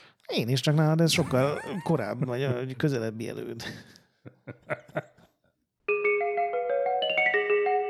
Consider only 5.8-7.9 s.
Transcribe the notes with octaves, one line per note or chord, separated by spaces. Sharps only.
G#4 D#7
G#4 C#7
F5
F5
B4
C#5
F#5
D#5 F#7
F7
F#5 C#7
B6
G#4 A#6
G#4
F#5